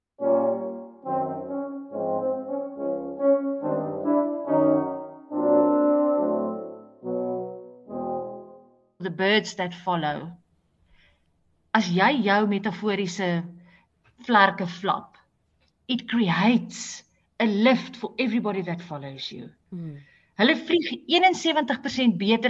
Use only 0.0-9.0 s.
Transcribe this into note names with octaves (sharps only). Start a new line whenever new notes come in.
A#2 G3 A#3 C#4
F#2 D#3 F#3 C4
C#4
G#2 F3 G#3 C4 C#4
C4
C#4
C#2 C#3 F3 C#4
C#4
G2 D#3 G#3 C4 D4
D4 E4
F#2 D#3 F#3 C#4 D#4
A#2 F#3 A#3 C4 D4
A2 F#3 A3 C4
B2 F#3 B3
E2 B2 G#3 C4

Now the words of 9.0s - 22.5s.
the birds that follow. As jy jou metaforiese vlerke flap, it creates a lift for everybody that follows you. Hmm. Hulle vlieg 71% beter